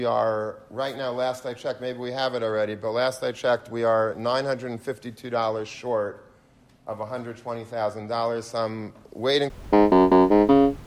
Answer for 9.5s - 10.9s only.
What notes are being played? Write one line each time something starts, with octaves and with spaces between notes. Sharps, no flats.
G#2
F#2
F#2
G#2
C#3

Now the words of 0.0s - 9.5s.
are, right now, last I checked, maybe we have it already, but last I checked, we are $952 short of $120,000. I'm waiting